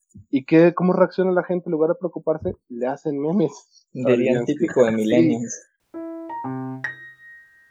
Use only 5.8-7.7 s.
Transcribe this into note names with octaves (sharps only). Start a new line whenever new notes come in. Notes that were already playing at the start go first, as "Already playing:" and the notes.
E4
A#5
C3
A#6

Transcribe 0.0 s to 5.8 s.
¿Y qué, cómo reacciona la gente en lugar de preocuparse? Le hacen memes. Dirían típico de millennials.